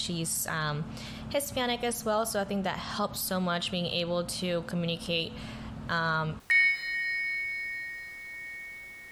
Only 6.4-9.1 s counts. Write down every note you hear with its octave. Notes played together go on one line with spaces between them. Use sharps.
A#6 C#7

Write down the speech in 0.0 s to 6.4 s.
She's um, Hispanic as well, so I think that helps so much being able to communicate. Um,